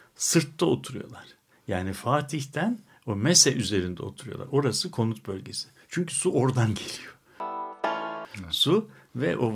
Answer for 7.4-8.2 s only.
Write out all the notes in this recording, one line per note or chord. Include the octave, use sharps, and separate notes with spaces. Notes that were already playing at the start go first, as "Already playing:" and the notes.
Already playing: G3 B3 E4 A4
E3 A3 C#4 F4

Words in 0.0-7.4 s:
sırtta oturuyorlar. Yani Fatih'ten o Mese üzerinde oturuyorlar. Orası konut bölgesi. Çünkü su oradan geliyor.